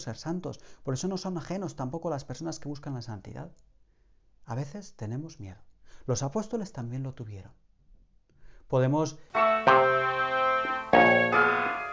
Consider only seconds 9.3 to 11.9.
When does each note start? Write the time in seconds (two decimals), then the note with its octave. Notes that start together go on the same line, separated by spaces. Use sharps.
9.35 A3 B3 F#4 C#6 E6
9.67 C3 C4 G5
10.93 A#1 C#5
11.32 G#2 F#3 B3 G#4 D5 F5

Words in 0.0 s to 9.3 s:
ser santos, por eso no son ajenos tampoco a las personas que buscan la santidad. A veces tenemos miedo. Los apóstoles también lo tuvieron. Podemos